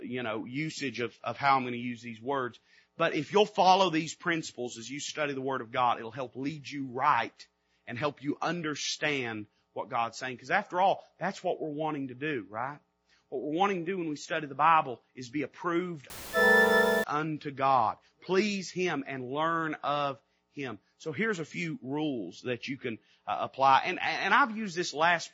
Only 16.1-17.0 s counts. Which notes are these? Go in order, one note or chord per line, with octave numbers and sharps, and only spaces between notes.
G3 A3 A#4 B4 E5 A6